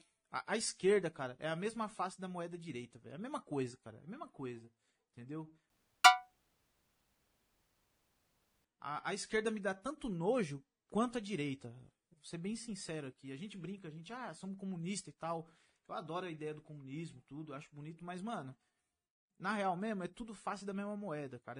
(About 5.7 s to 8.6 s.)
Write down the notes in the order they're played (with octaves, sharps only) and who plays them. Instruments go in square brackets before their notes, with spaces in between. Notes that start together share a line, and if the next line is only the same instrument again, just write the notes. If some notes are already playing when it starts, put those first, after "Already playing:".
[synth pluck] F#5 B5 D6 F6